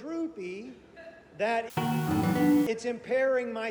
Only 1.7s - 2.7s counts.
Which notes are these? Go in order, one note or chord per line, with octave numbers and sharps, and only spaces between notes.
D#3 A#3 F#4 A#4
F#2 A2 D#4
E2 E3 F#3
B3 D4